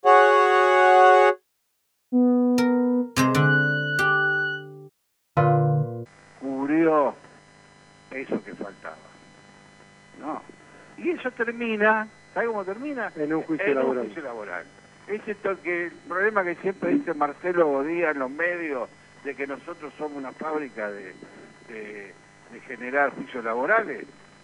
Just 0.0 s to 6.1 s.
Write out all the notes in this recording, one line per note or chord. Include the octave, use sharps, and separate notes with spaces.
F#4 G#4 C#5 F#5
B3
A#4
C3 G#3 C5
D3 F#6
G4
A#2 D3 F4 B4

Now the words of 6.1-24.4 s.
cubrió eso que faltaba. No. Y eso termina, ¿sabe cómo termina? En un juicio en laboral. Un juicio laboral. Es esto que el problema que siempre dice Marcelo Godía en los medios de que nosotros somos una fábrica de, de, de generar juicios laborales,